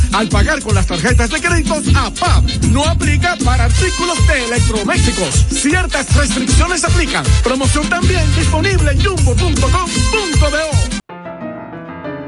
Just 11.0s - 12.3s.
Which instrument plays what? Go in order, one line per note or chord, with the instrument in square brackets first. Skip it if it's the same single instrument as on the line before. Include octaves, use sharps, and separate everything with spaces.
[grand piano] F3 F4 F5
C2 E4 E5
A#2 D#4 D#5
C2
E3
F2
C#3 D4 D5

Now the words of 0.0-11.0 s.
al pagar con las tarjetas de créditos APAP. No aplica para artículos de electrodomésticos. Ciertas restricciones aplican. Promoción también disponible en jumbo.com.do.